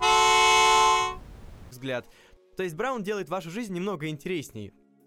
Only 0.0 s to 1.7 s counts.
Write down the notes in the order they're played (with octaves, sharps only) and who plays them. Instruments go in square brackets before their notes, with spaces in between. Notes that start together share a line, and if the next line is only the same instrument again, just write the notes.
[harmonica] F#4 A4 C6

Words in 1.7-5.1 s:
взгляд. То есть Браун делает вашу жизнь немного интересней.